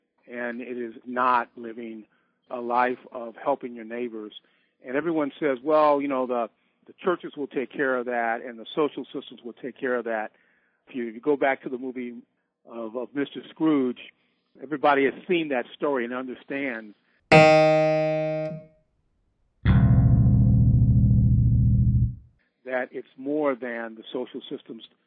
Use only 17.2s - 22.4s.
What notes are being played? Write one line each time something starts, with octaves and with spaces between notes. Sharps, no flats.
D#3
D#1 C2 F2 G#2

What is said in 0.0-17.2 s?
and it is not living a life of helping your neighbors. And everyone says, well, you know, the the churches will take care of that, and the social systems will take care of that. If you, you go back to the movie of, of Mr. Scrooge, everybody has seen that story and understands